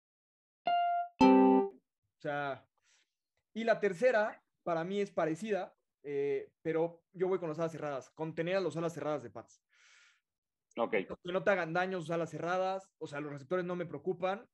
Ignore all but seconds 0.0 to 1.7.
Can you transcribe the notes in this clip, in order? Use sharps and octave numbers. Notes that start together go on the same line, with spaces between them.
F5
G3 C4 G4 B4 A5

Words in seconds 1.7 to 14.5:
O sea, y la tercera, para mí es parecida, eh, pero yo voy con las alas cerradas, contener a los alas cerradas de Pats. Ok. Que no te hagan daño sus alas cerradas, o sea, los receptores no me preocupan.